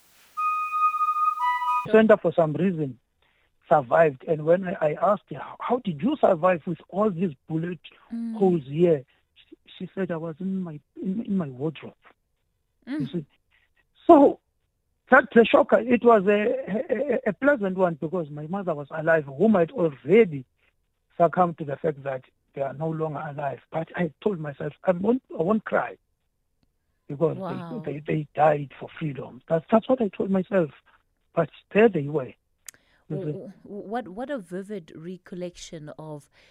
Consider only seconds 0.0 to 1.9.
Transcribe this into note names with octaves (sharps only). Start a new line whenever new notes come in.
D#6
B5
D#6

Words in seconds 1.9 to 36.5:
Josenda, for some reason, survived. And when I, asked her, how did you survive with all these bullet mm. holes here? She, she, said, I was in my in, in my wardrobe. Mm. So that's a shocker. It was a, a, a, pleasant one because my mother was alive, whom I'd already succumbed to the fact that they are no longer alive. But I told myself, I won't, I won't cry because wow. they, they, they died for freedom. That's, that's what I told myself. But there they were. What what a vivid recollection of